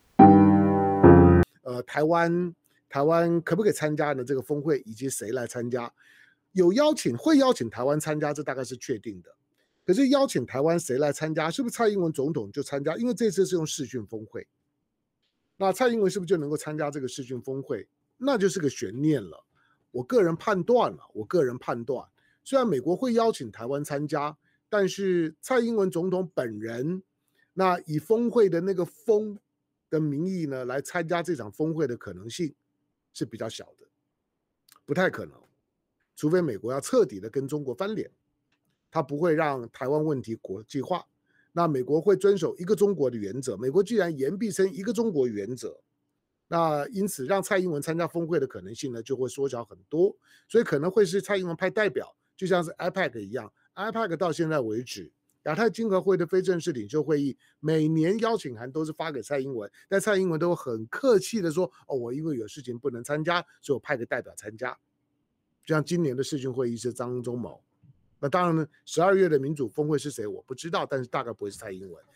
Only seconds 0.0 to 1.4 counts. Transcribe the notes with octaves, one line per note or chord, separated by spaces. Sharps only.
G2 D#3 G5
F2 C#3 F3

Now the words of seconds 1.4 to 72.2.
呃，台湾。台湾可不可以参加呢？这个峰会以及谁来参加？有邀请，会邀请台湾参加，这大概是确定的。可是邀请台湾谁来参加？是不是蔡英文总统就参加？因为这次是用视讯峰会，那蔡英文是不是就能够参加这个视讯峰会？那就是个悬念了。我个人判断了，我个人判断，虽然美国会邀请台湾参加，但是蔡英文总统本人，那以峰会的那个峰的名义呢，来参加这场峰会的可能性。是比较小的，不太可能，除非美国要彻底的跟中国翻脸，他不会让台湾问题国际化。那美国会遵守一个中国的原则。美国既然言必称一个中国原则，那因此让蔡英文参加峰会的可能性呢就会缩小很多。所以可能会是蔡英文派代表，就像是 IPAC 一样，IPAC 到现在为止。亚太经合会的非正式领袖会议，每年邀请函都是发给蔡英文，但蔡英文都很客气的说：“哦，我因为有事情不能参加，所以我派个代表参加。”就像今年的视讯会议是张忠谋，那当然呢，十二月的民主峰会是谁我不知道，但是大概不会是蔡英文。